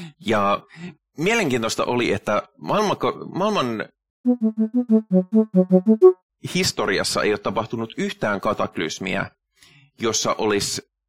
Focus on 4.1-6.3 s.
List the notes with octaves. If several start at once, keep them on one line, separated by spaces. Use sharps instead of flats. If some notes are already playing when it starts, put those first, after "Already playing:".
B3
A3
A3
B3
A3
F#3
A3
F#3
F#3
A3
F#4